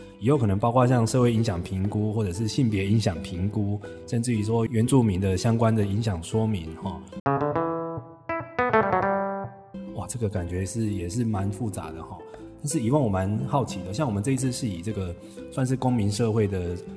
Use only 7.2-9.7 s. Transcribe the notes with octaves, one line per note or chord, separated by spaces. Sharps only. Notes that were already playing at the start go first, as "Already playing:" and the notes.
C#3
D3
E3
E4
B3
A3
G3
F#3
G3